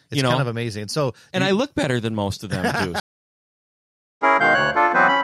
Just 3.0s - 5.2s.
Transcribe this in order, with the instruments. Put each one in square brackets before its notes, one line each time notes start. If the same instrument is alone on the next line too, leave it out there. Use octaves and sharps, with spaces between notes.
[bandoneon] C#4 E4 G#4 A#4
B2 D#3 G#3 F5 G6
D2 C#5 F#6
D4 F4 A4
E3 F#3 B3 C4 B4 C5
C#4 B5